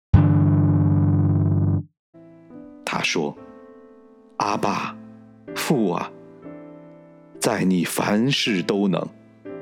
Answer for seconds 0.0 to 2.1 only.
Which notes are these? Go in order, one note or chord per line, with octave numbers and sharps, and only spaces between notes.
G2 D3 E3 D4